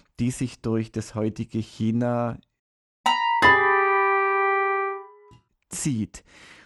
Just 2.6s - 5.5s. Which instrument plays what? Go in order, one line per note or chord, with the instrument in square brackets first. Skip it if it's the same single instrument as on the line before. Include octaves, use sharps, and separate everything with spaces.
[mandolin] A#5 B5
[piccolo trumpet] G4 [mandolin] G#4 [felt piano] B5 A6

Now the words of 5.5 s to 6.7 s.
zieht.